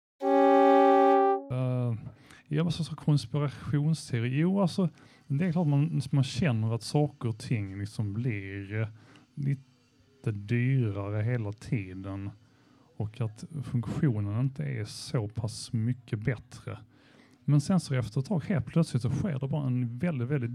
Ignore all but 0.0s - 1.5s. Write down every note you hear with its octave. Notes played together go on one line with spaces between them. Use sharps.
C#4 G4